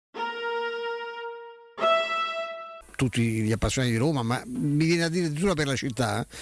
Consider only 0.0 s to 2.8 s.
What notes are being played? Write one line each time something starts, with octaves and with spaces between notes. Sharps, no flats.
A#4
E5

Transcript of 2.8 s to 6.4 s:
tutti gli appassionati di Roma, ma mi viene addirittura per la città,